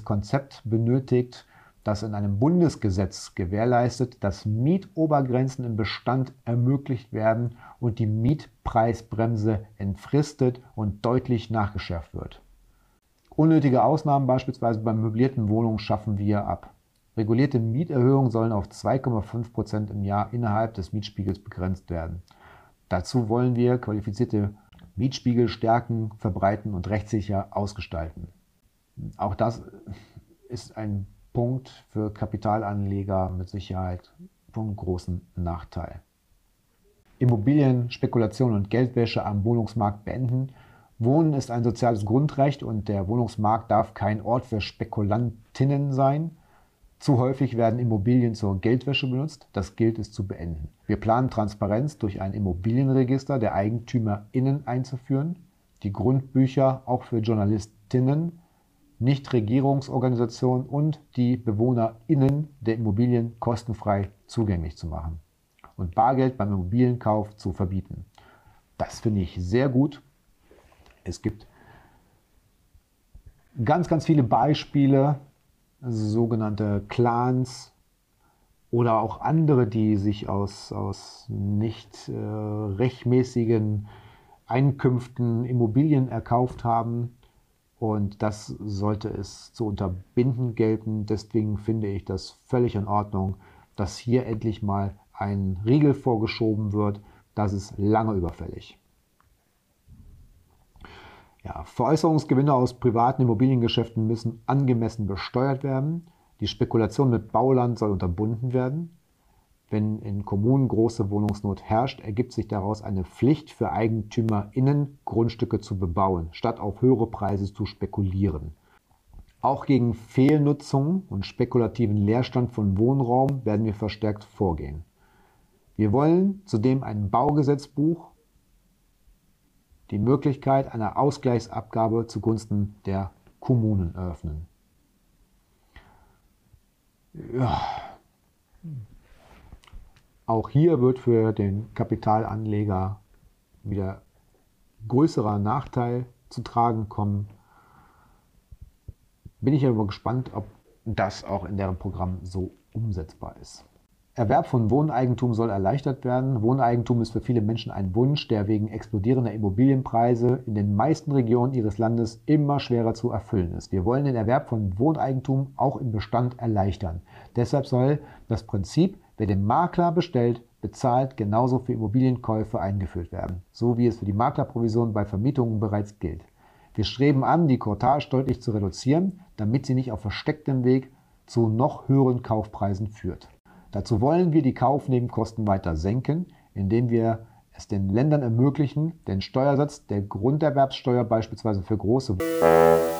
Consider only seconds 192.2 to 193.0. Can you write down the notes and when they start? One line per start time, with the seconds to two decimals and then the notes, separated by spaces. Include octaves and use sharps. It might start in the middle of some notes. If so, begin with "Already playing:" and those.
Already playing: E3
192.41 E2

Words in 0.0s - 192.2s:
Konzept benötigt, das in einem Bundesgesetz gewährleistet, dass Mietobergrenzen im Bestand ermöglicht werden und die Mietpreisbremse entfristet und deutlich nachgeschärft wird. Unnötige Ausnahmen beispielsweise bei möblierten Wohnungen schaffen wir ab. Regulierte Mieterhöhungen sollen auf 2,5 Prozent im Jahr innerhalb des Mietspiegels begrenzt werden. Dazu wollen wir qualifizierte Mietspiegel stärken, verbreiten und rechtssicher ausgestalten. Auch das ist ein Punkt für Kapitalanleger mit Sicherheit von großem Nachteil. Immobilien, Spekulation und Geldwäsche am Wohnungsmarkt beenden. Wohnen ist ein soziales Grundrecht und der Wohnungsmarkt darf kein Ort für Spekulantinnen sein. Zu häufig werden Immobilien zur Geldwäsche benutzt. Das gilt es zu beenden. Wir planen Transparenz durch ein Immobilienregister der EigentümerInnen einzuführen, die Grundbücher auch für JournalistInnen Nichtregierungsorganisationen und die BewohnerInnen der Immobilien kostenfrei zugänglich zu machen und Bargeld beim Immobilienkauf zu verbieten. Das finde ich sehr gut. Es gibt ganz, ganz viele Beispiele, sogenannte Clans oder auch andere, die sich aus, aus nicht äh, rechtmäßigen Einkünften Immobilien erkauft haben und das sollte es zu unterbinden gelten. Deswegen finde ich das völlig in Ordnung, dass hier endlich mal ein Riegel vorgeschoben wird. Das ist lange überfällig. Ja, Veräußerungsgewinne aus privaten Immobiliengeschäften müssen angemessen besteuert werden. Die Spekulation mit Bauland soll unterbunden werden. Wenn in Kommunen große Wohnungsnot herrscht, ergibt sich daraus eine Pflicht für EigentümerInnen, Grundstücke zu bebauen, statt auf höhere Preise zu spekulieren. Auch gegen Fehlnutzung und spekulativen Leerstand von Wohnraum werden wir verstärkt vorgehen. Wir wollen zudem ein Baugesetzbuch, die Möglichkeit einer Ausgleichsabgabe zugunsten der Kommunen eröffnen. Ja. Auch hier wird für den Kapitalanleger wieder größerer Nachteil zu tragen kommen. Bin ich aber gespannt, ob das auch in deren Programm so umsetzbar ist. Erwerb von Wohneigentum soll erleichtert werden. Wohneigentum ist für viele Menschen ein Wunsch, der wegen explodierender Immobilienpreise in den meisten Regionen ihres Landes immer schwerer zu erfüllen ist. Wir wollen den Erwerb von Wohneigentum auch im Bestand erleichtern. Deshalb soll das Prinzip, wer den Makler bestellt, bezahlt, genauso für Immobilienkäufe eingeführt werden, so wie es für die Maklerprovision bei Vermietungen bereits gilt. Wir streben an, die Cortage deutlich zu reduzieren, damit sie nicht auf verstecktem Weg zu noch höheren Kaufpreisen führt. Dazu wollen wir die Kaufnebenkosten weiter senken, indem wir es den Ländern ermöglichen, den Steuersatz der Grunderwerbssteuer beispielsweise für große